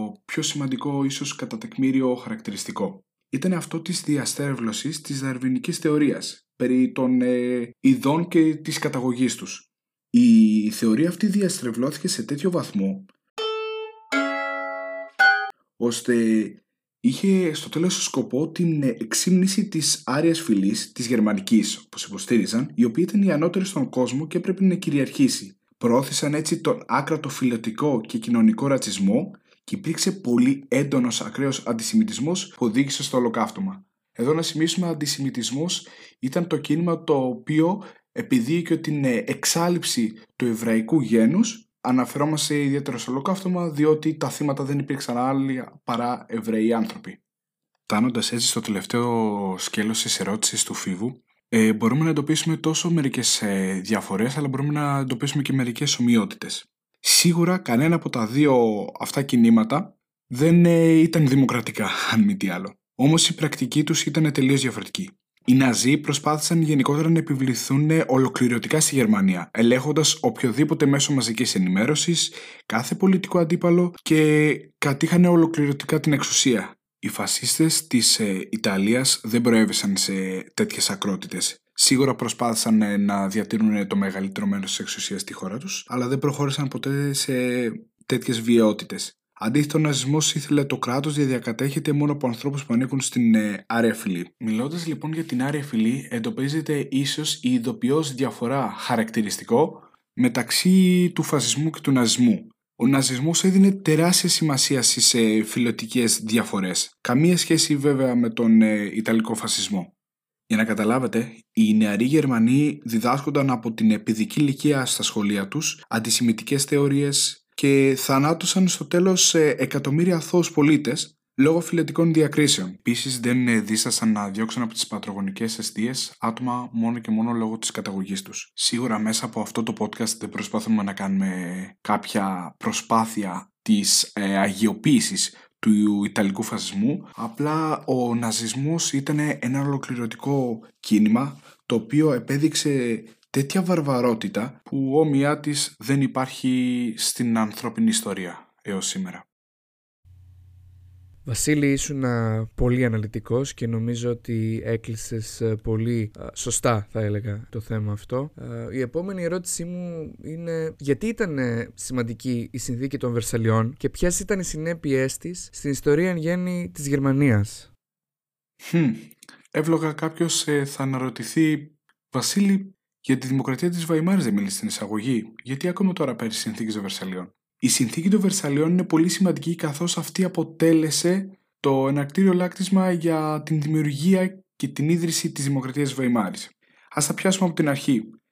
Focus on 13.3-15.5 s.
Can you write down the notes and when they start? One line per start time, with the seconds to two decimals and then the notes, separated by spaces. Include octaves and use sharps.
13.38 A4
14.12 C#4 G#4 E5
15.19 G#4 G5 F#6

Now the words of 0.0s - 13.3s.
πιο σημαντικό ίσως κατά τεκμήριο χαρακτηριστικό. Ήταν αυτό της διαστέρευλωσης της δαρβινικής θεωρίας περί των ε, ειδών και της καταγωγής τους. Η θεωρία αυτή διαστρεβλώθηκε σε τέτοιο βαθμό